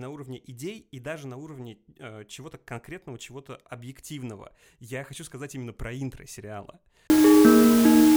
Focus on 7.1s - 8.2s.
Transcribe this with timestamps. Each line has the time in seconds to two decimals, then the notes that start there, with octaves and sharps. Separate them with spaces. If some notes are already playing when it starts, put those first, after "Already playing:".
Already playing: D#4
7.24 G#4
7.45 A#3
7.64 A#3
7.85 D#4